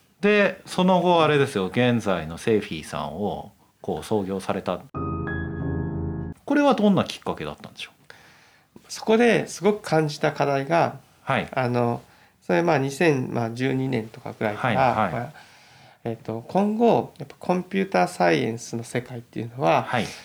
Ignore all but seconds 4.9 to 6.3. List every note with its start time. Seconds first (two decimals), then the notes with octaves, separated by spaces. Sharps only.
4.94 F1 E2 C#3 D#6
5.27 G#6
5.59 F1 E2 C#3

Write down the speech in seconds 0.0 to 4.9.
でその後あれですよ。現在のセーフィーさんをこう創業された。